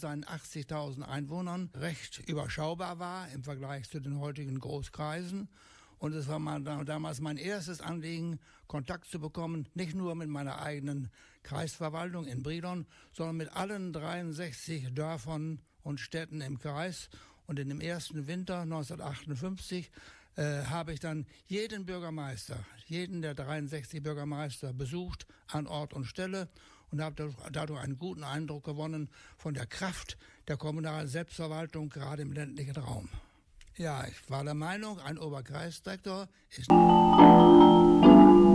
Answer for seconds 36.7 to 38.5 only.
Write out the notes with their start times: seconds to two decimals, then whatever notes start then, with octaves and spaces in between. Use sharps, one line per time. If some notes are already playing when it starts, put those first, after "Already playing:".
Already playing: F3 A3 D4 F4 G5 G#5 A#5
36.89 A5
37.13 A5
37.18 F3 A3 D4 F4 A#5
37.40 A#5
37.60 A#5
38.03 G3 B3 D4 F4 G#5